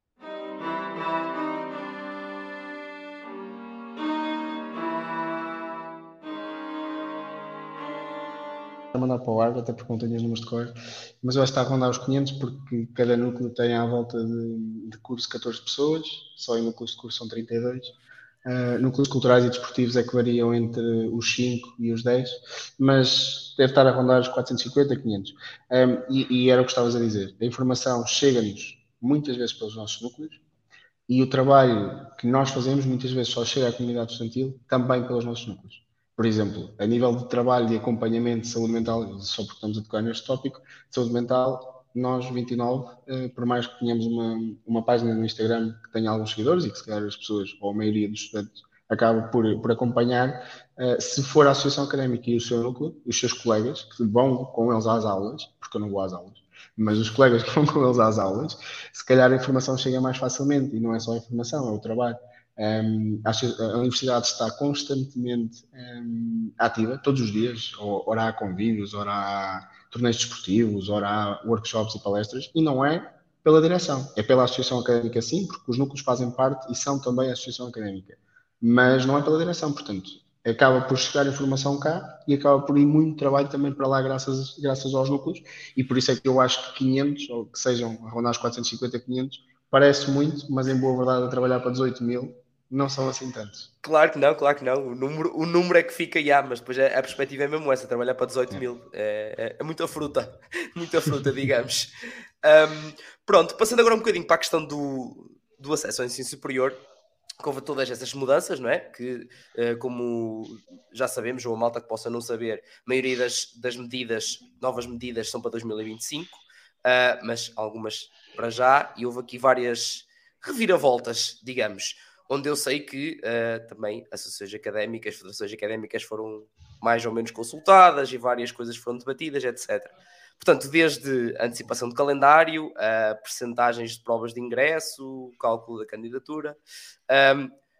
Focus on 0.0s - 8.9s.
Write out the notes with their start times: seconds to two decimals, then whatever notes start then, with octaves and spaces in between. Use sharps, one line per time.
0.20 G3 C4 D#4
0.58 E3 E4
0.96 E3 E4
1.34 D#4
1.72 D4
3.23 G3 A#3 C#4
3.98 D#4
4.73 E3 E4
6.24 D#3 G#3 C#4 D#4
7.76 D4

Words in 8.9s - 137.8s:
a mandar para o ar, até porque não tenho os números de cor, mas eu acho que está a rondar os 500 porque cada núcleo tem à volta de, de curso 14 pessoas, só em núcleos de curso são 32. Uh, núcleos culturais e desportivos é que variam entre os 5 e os 10, mas deve estar a rondar os 450, 500. Um, e, e era o que estavas a dizer. A informação chega-nos muitas vezes pelos nossos núcleos, e o trabalho que nós fazemos muitas vezes só chega à comunidade estudantil também pelos nossos núcleos. Por exemplo, a nível de trabalho de acompanhamento de saúde mental, só porque estamos a tocar neste tópico, de saúde mental, nós, 29, eh, por mais que tenhamos uma, uma página no Instagram que tenha alguns seguidores e que se calhar as pessoas, ou a maioria dos estudantes, acaba por, por acompanhar, eh, se for a associação académica e o seu núcleo, os seus colegas, que vão com eles às aulas, porque eu não vou às aulas, mas os colegas que vão com eles às aulas, se calhar a informação chega mais facilmente e não é só a informação, é o trabalho. Um, a universidade está constantemente um, ativa, todos os dias, ora há convívios, ora há torneios desportivos, ora há workshops e palestras, e não é pela direção, é pela associação académica sim, porque os núcleos fazem parte e são também a associação académica, mas não é pela direção, portanto, acaba por chegar informação cá e acaba por ir muito trabalho também para lá graças, graças aos núcleos e por isso é que eu acho que 500 ou que sejam a rondar os 450, 500 parece muito, mas em boa verdade a trabalhar para 18 mil não são assim tantos. Claro que não, claro que não. O número, o número é que fica já, mas depois a, a perspectiva é mesmo essa, trabalhar para 18 é. mil. É, é, é, muita fruta, muita fruta, digamos. Um, pronto, passando agora um bocadinho para a questão do, do acesso ao ensino superior, houve todas essas mudanças, não é? Que, eh, como já sabemos, ou a malta que possa não saber, a maioria das, das medidas, novas medidas, são para 2025, uh, eh, mas algumas para já, e houve aqui várias reviravoltas, digamos, onde eu sei que uh, também associações académicas, federações académicas foram mais ou menos consultadas e várias coisas foram debatidas, etc. Portanto, desde antecipação de calendário, a percentagens de provas de ingresso, cálculo da candidatura. Um,